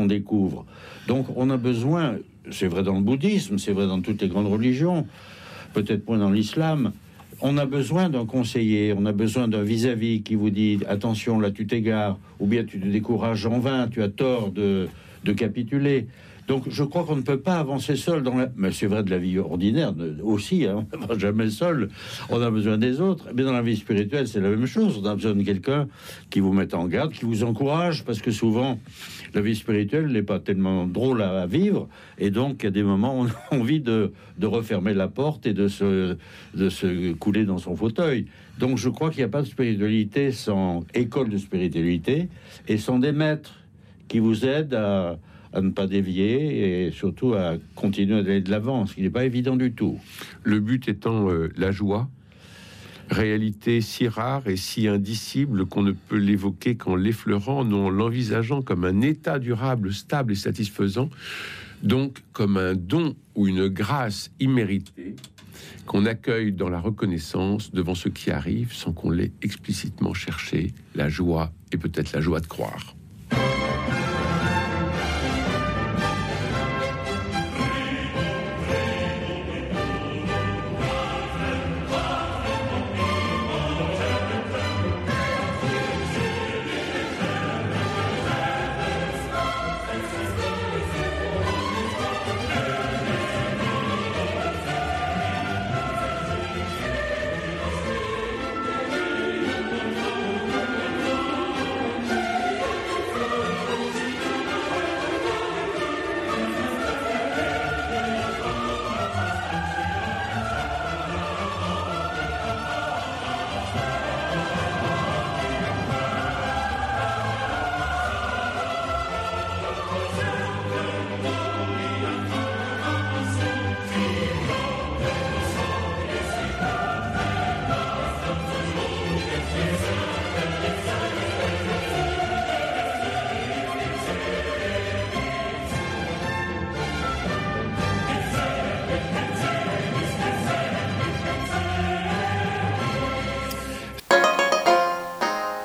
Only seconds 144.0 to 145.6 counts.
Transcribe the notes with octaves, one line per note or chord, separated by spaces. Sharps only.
F#3 C#4 F4 C#5
D#5
C#5
D#5
F3 C4 F4 F5
G#3 C4 D#4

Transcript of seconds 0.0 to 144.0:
découvre. Donc on a besoin, c'est vrai dans le bouddhisme, c'est vrai dans toutes les grandes religions, peut-être moins dans l'islam, on a besoin d'un conseiller, on a besoin d'un vis-à-vis qui vous dit attention là tu t'égares, ou bien tu te décourages en vain, tu as tort de, de capituler. Donc je crois qu'on ne peut pas avancer seul dans la... Mais c'est vrai de la vie ordinaire aussi, hein. on va jamais seul, on a besoin des autres. Mais dans la vie spirituelle, c'est la même chose. On a besoin de quelqu'un qui vous mette en garde, qui vous encourage, parce que souvent, la vie spirituelle n'est pas tellement drôle à, vivre, et donc à des moments, on a envie de, de refermer la porte et de se, de se couler dans son fauteuil. Donc je crois qu'il n'y a pas de spiritualité sans école de spiritualité, et sans des maîtres qui vous aident à à ne pas dévier et surtout à continuer à aller de l'avant, ce qui n'est pas évident du tout. Le but étant euh, la joie, réalité si rare et si indicible qu'on ne peut l'évoquer qu'en l'effleurant, non en l'envisageant comme un état durable, stable et satisfaisant, donc comme un don ou une grâce imméritée qu'on accueille dans la reconnaissance devant ce qui arrive sans qu'on l'ait explicitement cherché, la joie et peut-être la joie de croire.